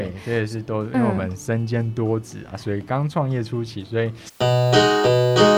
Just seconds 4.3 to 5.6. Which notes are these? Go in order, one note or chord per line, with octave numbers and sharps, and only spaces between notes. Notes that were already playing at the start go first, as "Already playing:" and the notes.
B2
G#3 D#4 F#4
B2
G#3 D#4 F#4